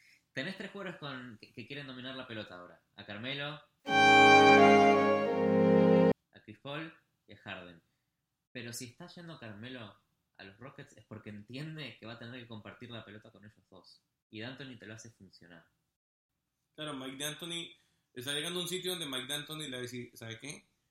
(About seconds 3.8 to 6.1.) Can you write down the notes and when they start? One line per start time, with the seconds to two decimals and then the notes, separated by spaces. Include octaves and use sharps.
3.90 G#2 D#3 G#3 C#4 G5
4.60 F5
4.95 C#5
5.31 G#2 F3 G#3 C4 A#4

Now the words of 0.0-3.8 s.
Tenés tres jugadores con, que, que quieren dominar la pelota ahora. A Carmelo,